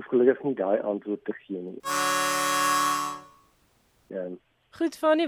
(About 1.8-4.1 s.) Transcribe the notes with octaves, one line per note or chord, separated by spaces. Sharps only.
D3 F#3 C#5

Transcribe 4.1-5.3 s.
Ehm Goed, Fanny,